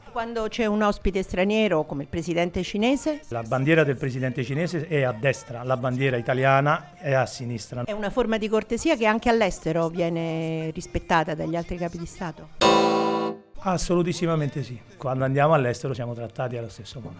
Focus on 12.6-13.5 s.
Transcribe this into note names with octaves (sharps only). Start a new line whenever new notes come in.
A1 A2 G3 C5 D#5 A#5